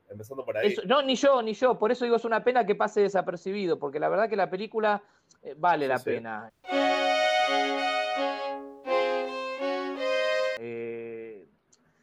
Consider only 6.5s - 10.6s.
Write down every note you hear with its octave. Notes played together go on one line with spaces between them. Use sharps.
C#4 F#4 D#5 F#5
C#4 G#4
D#5 F#5
C#4 G#4
C4 F4 G#4 C5
C5
C#4 F#4 C#5
C5 D#5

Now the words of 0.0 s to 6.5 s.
empezando por ahí. no, ni yo, ni yo. Por eso digo, es una pena que pase desapercibido, porque la verdad que la película eh, vale la pena.